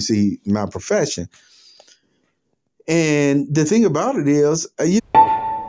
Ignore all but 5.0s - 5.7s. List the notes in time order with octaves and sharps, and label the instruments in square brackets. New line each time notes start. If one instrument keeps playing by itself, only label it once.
[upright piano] A5